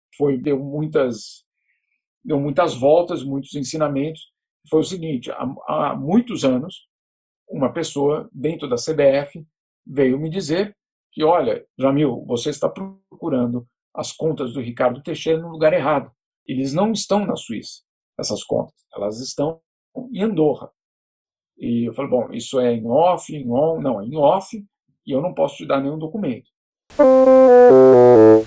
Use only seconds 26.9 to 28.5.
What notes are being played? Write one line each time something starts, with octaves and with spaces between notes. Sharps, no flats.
D4
C4
C4
B3
C3
B2
A2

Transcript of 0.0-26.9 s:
foi deu muitas deu muitas voltas, muitos ensinamentos. Foi o seguinte: há, há muitos anos, uma pessoa dentro da CBF veio me dizer que, olha, Jamil, você está procurando as contas do Ricardo Teixeira no lugar errado. Eles não estão na Suíça, essas contas. Elas estão em Andorra. E eu falei, bom, isso é em off, em on? Não, é em off, e eu não posso te dar nenhum documento.